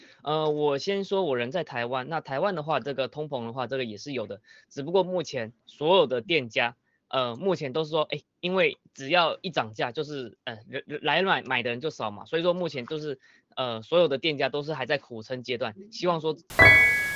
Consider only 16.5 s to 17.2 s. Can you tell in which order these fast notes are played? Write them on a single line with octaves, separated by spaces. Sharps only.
B6 G#6 C#7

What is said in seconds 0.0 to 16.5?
呃，我先说我人在台湾，那台湾的话，这个通膨的话，这个也是有的，只不过目前所有的店家，呃，目前都是说，哎，因为只要一涨价，就是呃来买买的人就少嘛，所以说目前就是。呃，所有的店家都是还在苦撑阶段，希望说